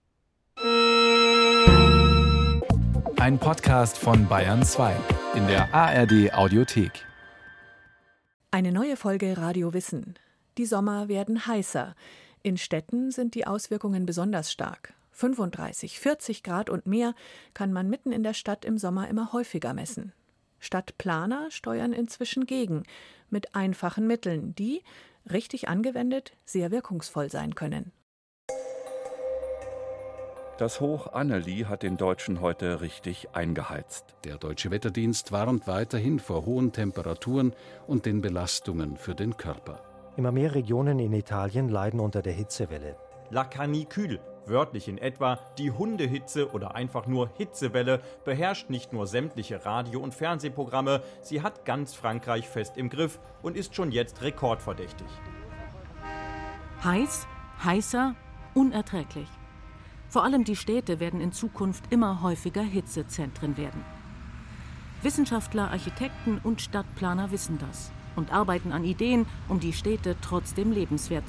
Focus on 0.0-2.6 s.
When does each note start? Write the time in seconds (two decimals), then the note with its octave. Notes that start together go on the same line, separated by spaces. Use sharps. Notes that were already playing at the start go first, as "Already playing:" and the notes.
0.62 A#3 E6
1.67 D2 F3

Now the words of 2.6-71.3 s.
Ein Podcast von Bayern 2 in der ARD Audiothek. Eine neue Folge Radio Wissen. Die Sommer werden heißer. In Städten sind die Auswirkungen besonders stark. 35, 40 Grad und mehr kann man mitten in der Stadt im Sommer immer häufiger messen. Stadtplaner steuern inzwischen gegen, mit einfachen Mitteln, die, richtig angewendet, sehr wirkungsvoll sein können. Das Hoch Annelie hat den Deutschen heute richtig eingeheizt. Der deutsche Wetterdienst warnt weiterhin vor hohen Temperaturen und den Belastungen für den Körper. Immer mehr Regionen in Italien leiden unter der Hitzewelle. La Canicule, wörtlich in etwa die Hundehitze oder einfach nur Hitzewelle, beherrscht nicht nur sämtliche Radio- und Fernsehprogramme, sie hat ganz Frankreich fest im Griff und ist schon jetzt rekordverdächtig. Heiß, heißer, unerträglich. Vor allem die Städte werden in Zukunft immer häufiger Hitzezentren werden. Wissenschaftler, Architekten und Stadtplaner wissen das und arbeiten an Ideen, um die Städte trotzdem lebenswert